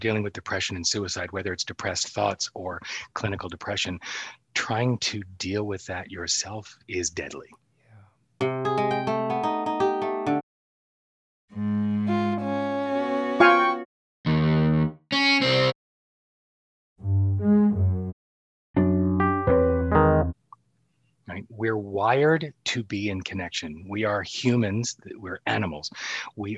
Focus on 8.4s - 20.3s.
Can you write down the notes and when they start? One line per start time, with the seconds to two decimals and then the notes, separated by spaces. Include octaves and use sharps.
8.41 C3
8.65 G#4
8.78 G#3
8.91 G5
9.07 A3
9.30 B3
9.43 D#4
9.66 D#4
9.80 G4
10.02 A3
10.26 D3
11.53 G#2 G#3
12.08 F4
12.42 C#4
12.90 B3 F#4
13.40 F4 F5 G5 G#5 C#6
14.26 D#2
15.12 C#4
15.42 C2 C4
17.00 G2
17.41 G#3
17.75 F#2
18.76 F#2 D4
19.20 G4
19.47 E2 C4 B4 C#5
19.92 D#3 G#3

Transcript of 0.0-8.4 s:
dealing with depression and suicide, whether it's depressed thoughts or clinical depression, trying to deal with that yourself is deadly.